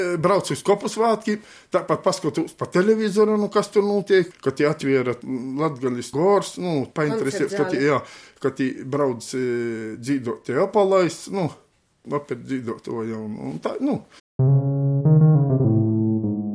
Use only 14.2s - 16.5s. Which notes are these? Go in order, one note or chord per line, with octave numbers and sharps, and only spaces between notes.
C3
C#3
D#3
D#3
C#3
C3
C3
A2
G#2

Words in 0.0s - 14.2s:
braucu uz kopu svētkiem, tāpat paskatos pa televizoru, nu, kas tur notiek, kad tie atviera latgalis gors, nu, painteresēts, ka tie, jā, ka tie brauc e, dzīdot tie apalais, nu, apēr dzīdot to jau, un tā, nu,